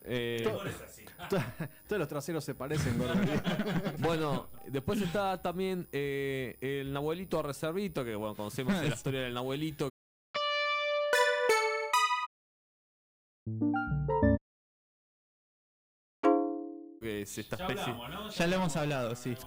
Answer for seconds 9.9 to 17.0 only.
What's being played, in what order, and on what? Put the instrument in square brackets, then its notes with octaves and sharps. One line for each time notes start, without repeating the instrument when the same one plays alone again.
[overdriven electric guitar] D5
[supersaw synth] B4 A6
A4 C#7
B5 D#6
[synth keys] A2
A#3 D4
G5 F6
B1 D3
A4 C5 A#5 B5
D2 G#2 A3 C#4 D5 A6
[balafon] D4 E4 G#4 C5 F5 C6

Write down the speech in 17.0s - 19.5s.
que es esta Ya especie... hablamos, ¿no? Ya lo hemos hablado, sí.